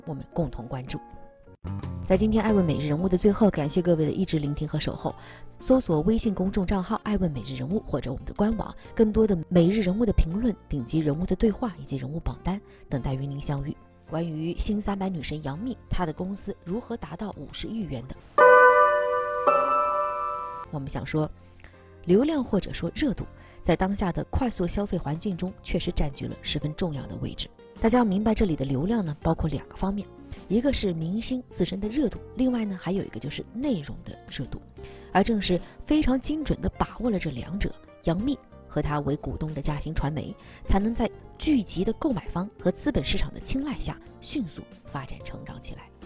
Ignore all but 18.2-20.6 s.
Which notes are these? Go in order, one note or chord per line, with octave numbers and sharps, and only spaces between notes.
B4 D5
D5 E6